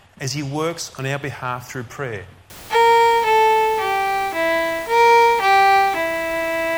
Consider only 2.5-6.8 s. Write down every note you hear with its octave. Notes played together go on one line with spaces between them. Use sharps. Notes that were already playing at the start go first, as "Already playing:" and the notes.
A#4
A4
G4
E4
A#4
G4
E4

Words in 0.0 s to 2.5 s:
as He works on our behalf through prayer,